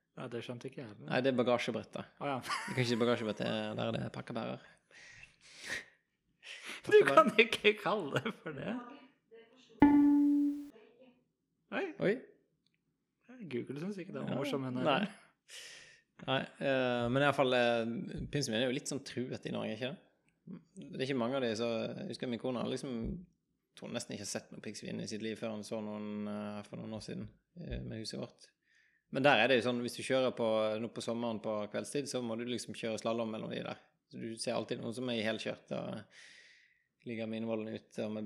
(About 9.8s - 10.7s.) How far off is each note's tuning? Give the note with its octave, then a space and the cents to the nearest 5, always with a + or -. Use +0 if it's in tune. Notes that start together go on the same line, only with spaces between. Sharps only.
D4 -30